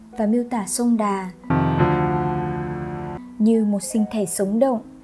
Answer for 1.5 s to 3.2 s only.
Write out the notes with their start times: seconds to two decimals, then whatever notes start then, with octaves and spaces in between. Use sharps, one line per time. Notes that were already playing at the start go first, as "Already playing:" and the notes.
Already playing: F2 C3 D#3
1.78 D2 D3 F3